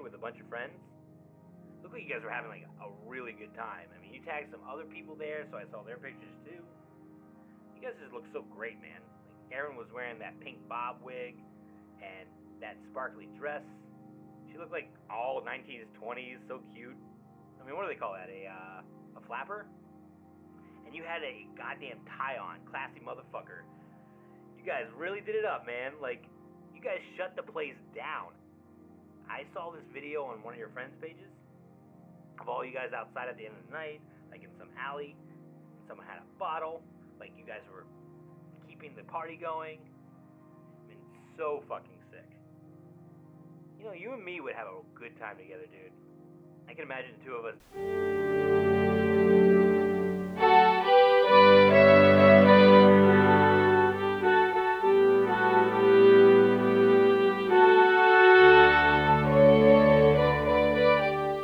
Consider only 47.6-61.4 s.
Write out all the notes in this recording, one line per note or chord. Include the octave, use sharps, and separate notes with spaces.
F#2 D3 F#3 A3 G4
F#4 A4
G4 B4
G2 D3 G3 B3 B4 D5
C#5 E5
C#5 E5
B4 D5
F#4 A4
G4
F#4 A4
F#4 A4
A2 G3 B3 G4
F#4 A4
G4
G4
F#4 A4
D2 D3 A3
A4 C#5
B4 D5
B4 D5
B4 D5
G4